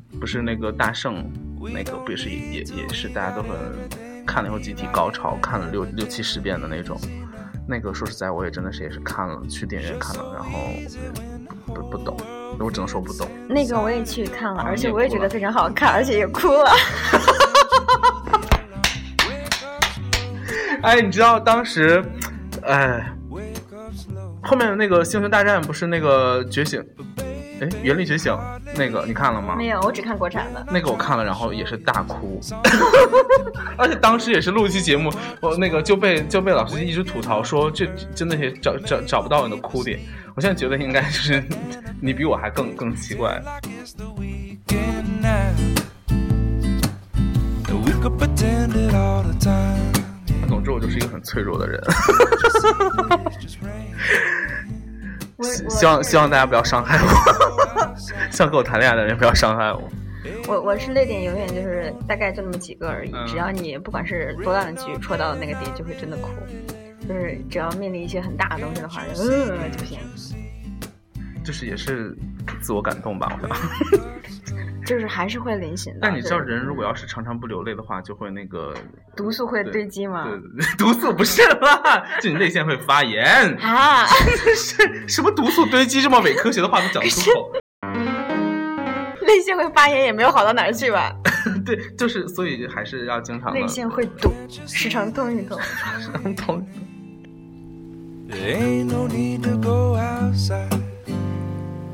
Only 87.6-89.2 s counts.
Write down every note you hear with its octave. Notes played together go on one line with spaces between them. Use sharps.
G2
A#3
C4
C#4
F3 G#3 D#4
G2 C#4
C4
C#4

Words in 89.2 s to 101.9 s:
泪腺会发炎也没有好到哪儿去吧？对，就是所以还是要经常的泪腺会堵，时常动一动。通。There ain't no need